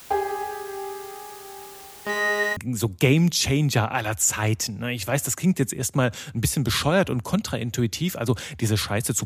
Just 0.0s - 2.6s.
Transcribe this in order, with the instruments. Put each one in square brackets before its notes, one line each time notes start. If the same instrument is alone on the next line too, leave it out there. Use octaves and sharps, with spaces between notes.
[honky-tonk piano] G4 G#4
[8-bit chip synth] G#3 B6 [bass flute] G#4 [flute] A#6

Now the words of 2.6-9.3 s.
so Game Changer aller Zeiten. Ne? Ich weiß, das klingt jetzt erstmal ein bisschen bescheuert und kontraintuitiv, also diese Scheiße zu